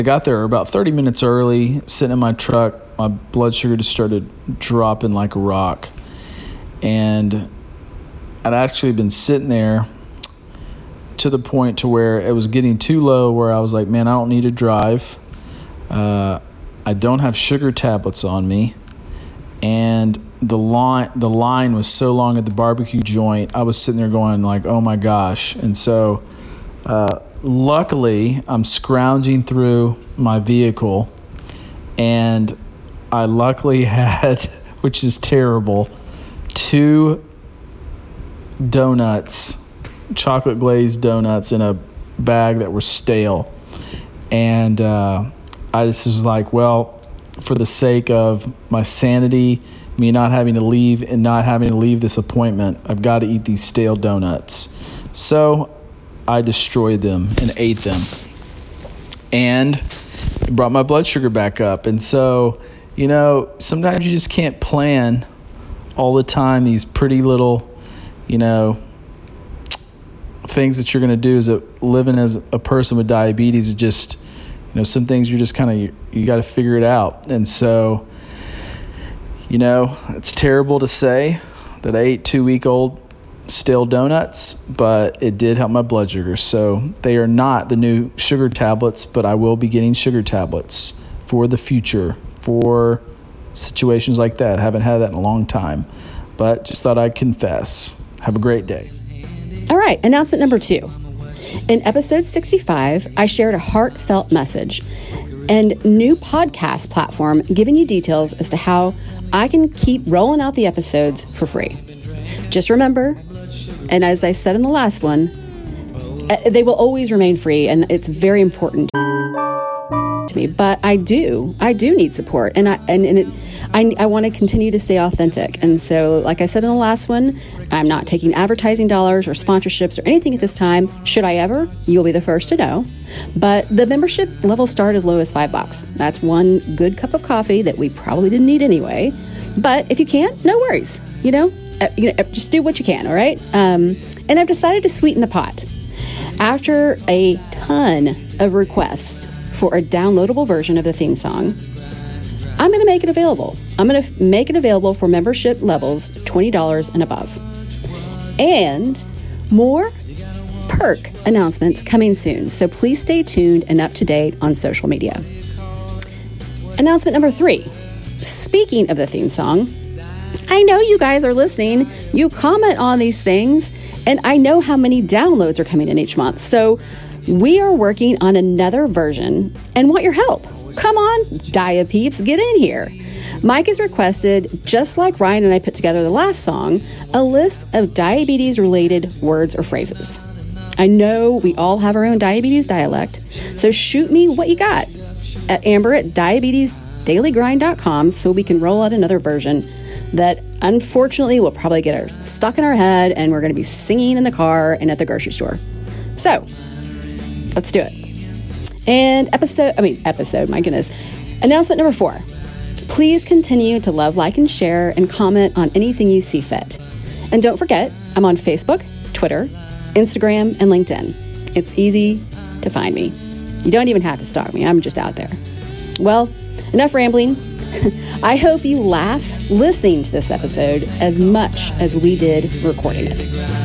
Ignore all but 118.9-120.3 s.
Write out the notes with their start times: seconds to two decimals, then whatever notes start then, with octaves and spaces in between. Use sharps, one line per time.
118.94 C#3 D4 G#4 B5 G6
119.34 C#5 D#5 A5 D6
119.90 A1 A#2 D4 D#5 B5 D6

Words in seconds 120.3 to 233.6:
to me. But I do, I do need support, and I and, and it, I, I want to continue to stay authentic. And so, like I said in the last one, I'm not taking advertising dollars or sponsorships or anything at this time. Should I ever, you'll be the first to know. But the membership level start as low as five bucks. That's one good cup of coffee that we probably didn't need anyway. But if you can't, no worries. You know, uh, you know, just do what you can. All right. Um, and I've decided to sweeten the pot. After a ton of requests for a downloadable version of the theme song, I'm going to make it available. I'm going to make it available for membership levels $20 and above. And more perk announcements coming soon. So please stay tuned and up to date on social media. Announcement number three. Speaking of the theme song, I know you guys are listening. You comment on these things, and I know how many downloads are coming in each month. So we are working on another version and want your help. Come on, Dia Peeps, get in here. Mike has requested, just like Ryan and I put together the last song, a list of diabetes related words or phrases. I know we all have our own diabetes dialect, so shoot me what you got at amber at diabetesdailygrind.com so we can roll out another version that unfortunately will probably get our, stuck in our head and we're going to be singing in the car and at the grocery store. So let's do it. And episode, I mean, episode, my goodness. Announcement number four. Please continue to love, like, and share and comment on anything you see fit. And don't forget, I'm on Facebook, Twitter, Instagram, and LinkedIn. It's easy to find me. You don't even have to stalk me, I'm just out there. Well, enough rambling. I hope you laugh listening to this episode as much as we did recording it.